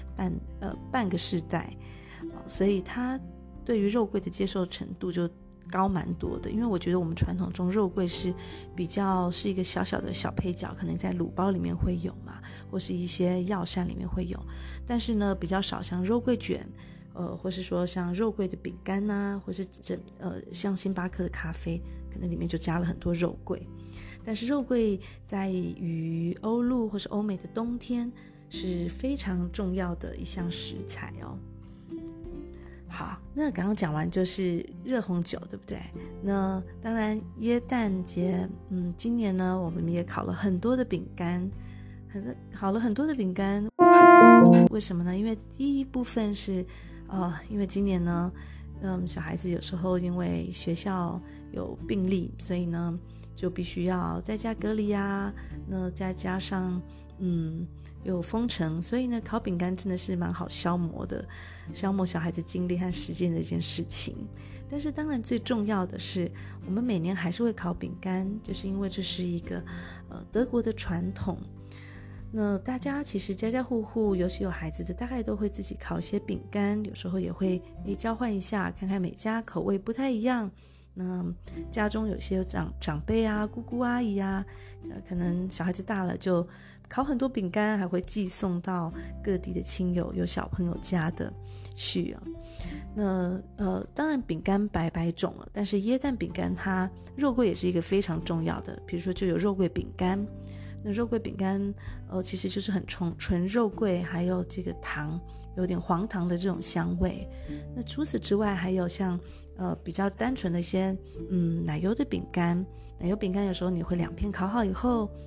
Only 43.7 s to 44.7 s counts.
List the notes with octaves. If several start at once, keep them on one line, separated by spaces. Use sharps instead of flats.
E4 F4
E4
A#3
F3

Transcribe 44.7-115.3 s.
为什么呢？因为第一部分是，呃，因为今年呢，嗯，小孩子有时候因为学校有病例，所以呢，就必须要在家隔离啊。那再加上，嗯。有封城，所以呢，烤饼干真的是蛮好消磨的，消磨小孩子精力和时间的一件事情。但是当然最重要的是，我们每年还是会烤饼干，就是因为这是一个呃德国的传统。那大家其实家家户户，尤其有孩子的，大概都会自己烤一些饼干，有时候也会诶交换一下，看看每家口味不太一样。那家中有些长长辈啊、姑姑阿姨啊，可能小孩子大了就。烤很多饼干，还会寄送到各地的亲友、有小朋友家的去啊。那呃，当然饼干白白种了，但是椰蛋饼干它肉桂也是一个非常重要的。比如说，就有肉桂饼干。那肉桂饼干呃，其实就是很纯纯肉桂，还有这个糖，有点黄糖的这种香味。那除此之外，还有像呃比较单纯的一些嗯奶油的饼干。奶油饼干有时候你会两片烤好以后，